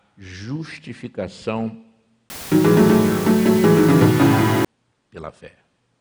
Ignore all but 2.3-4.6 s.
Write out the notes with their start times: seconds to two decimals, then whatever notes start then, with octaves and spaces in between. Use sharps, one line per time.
2.52 D#3 F#3
2.64 E3 G#3
2.77 F#3 A3
2.89 F#3 A3
3.26 F#3 A3
3.45 F#3 A3
3.64 E3 G#3
3.76 D#3 F#3
3.88 C#3 E3
4.01 B2 D#3
4.20 A2 C#3
4.38 A2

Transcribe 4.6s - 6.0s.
pela fé.